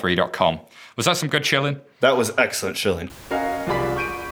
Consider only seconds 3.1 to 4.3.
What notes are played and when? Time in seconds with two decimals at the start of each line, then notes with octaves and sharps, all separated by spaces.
3.30 C#4 F#4 A#4 D#5 F5 G#5
3.67 C2 F4 G#4 D5 B5 B6
3.96 C#6 G6 D7 D#7